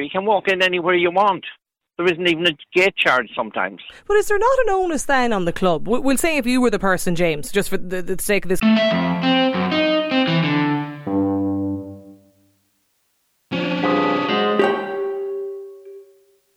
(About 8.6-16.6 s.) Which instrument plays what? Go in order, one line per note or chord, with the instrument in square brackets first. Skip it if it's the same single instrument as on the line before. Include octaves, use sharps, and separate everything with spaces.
[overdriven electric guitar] A3
E5
F2
C4
F#2
D#4
C4
E3
D3
[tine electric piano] G2
[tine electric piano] F3 [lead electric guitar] C#4 D4
[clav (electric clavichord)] G2 C#3 F3 [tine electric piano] D#6 B6
[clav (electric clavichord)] F#3 [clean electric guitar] G#3 C5
[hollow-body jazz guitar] G4 C#5 G5